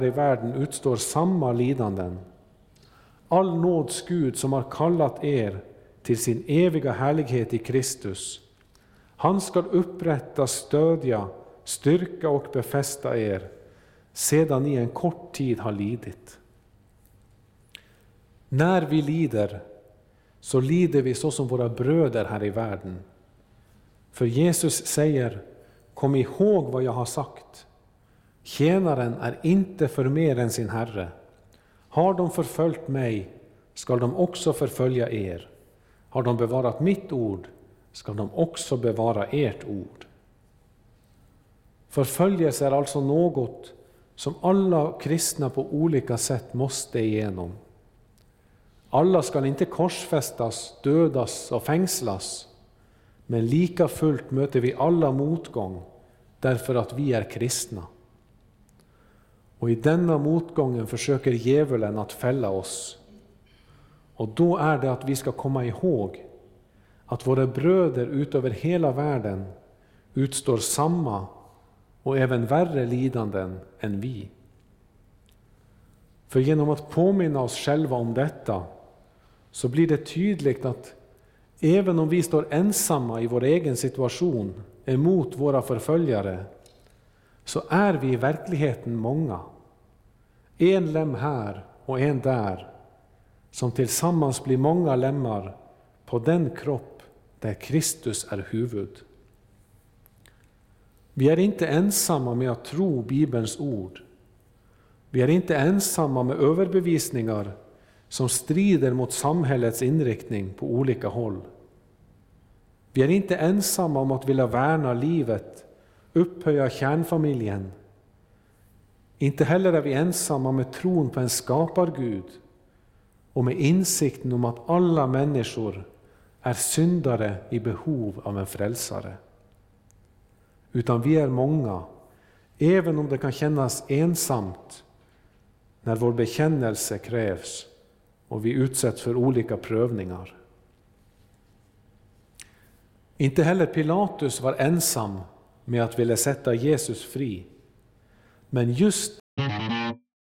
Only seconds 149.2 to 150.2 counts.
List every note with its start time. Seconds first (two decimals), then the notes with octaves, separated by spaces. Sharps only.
149.39 C#3
149.49 G#2
149.60 A2
149.70 A#2